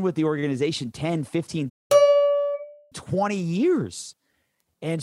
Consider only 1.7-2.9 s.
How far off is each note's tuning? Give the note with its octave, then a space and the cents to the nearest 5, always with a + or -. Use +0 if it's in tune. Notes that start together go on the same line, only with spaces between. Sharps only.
D5 -40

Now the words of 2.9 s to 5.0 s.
20 years. And